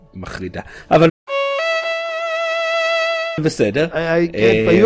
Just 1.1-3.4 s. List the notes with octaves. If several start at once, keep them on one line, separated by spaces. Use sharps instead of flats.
C#5
E5
E5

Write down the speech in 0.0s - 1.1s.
מחרידה, אבל